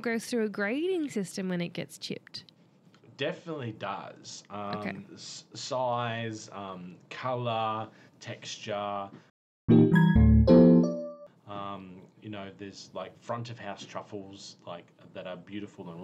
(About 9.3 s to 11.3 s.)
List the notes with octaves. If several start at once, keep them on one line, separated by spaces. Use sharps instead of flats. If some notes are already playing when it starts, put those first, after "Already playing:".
A#2 E3 A#3 D#4 F4 G4
E3 G3 A#5 B5 G#6
D2 A2 A3
F3 B3 E4 G4 A4 C5
D5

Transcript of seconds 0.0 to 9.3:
goes through a grading system when it gets chipped. Definitely does. Um, Okay. s- size, um, color, texture.